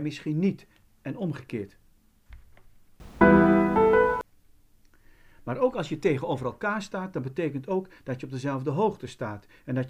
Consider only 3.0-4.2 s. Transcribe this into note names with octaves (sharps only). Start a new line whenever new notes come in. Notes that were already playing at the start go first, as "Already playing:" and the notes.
E3 G3 B3 E4 B4
A4
B4